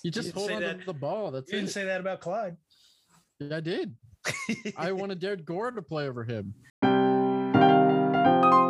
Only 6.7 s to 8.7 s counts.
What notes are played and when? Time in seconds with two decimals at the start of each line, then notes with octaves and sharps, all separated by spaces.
6.82 C3 G3 G5
7.54 C3 D#3 G3 F5
7.61 G5
7.69 F5
7.89 F5
8.14 F5
8.24 C3 F3 G5
8.43 D#6
8.52 C6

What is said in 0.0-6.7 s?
You just hold on that, to the ball. That's you didn't say that about Clyde. Yeah, I did. I wanted Derrick Gore to play over him.